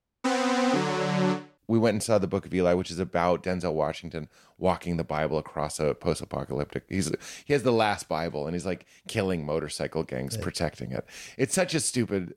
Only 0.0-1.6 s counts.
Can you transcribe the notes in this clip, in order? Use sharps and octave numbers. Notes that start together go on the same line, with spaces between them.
B3 C4
D3 F#3